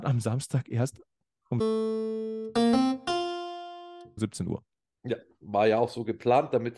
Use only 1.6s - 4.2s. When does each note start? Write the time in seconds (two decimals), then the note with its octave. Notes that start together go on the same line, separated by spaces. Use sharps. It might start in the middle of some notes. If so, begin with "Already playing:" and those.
Already playing: A3
2.56 A#3
2.73 C4
3.07 F4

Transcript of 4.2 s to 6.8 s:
17 Uhr. Ja, war ja auch so geplant, damit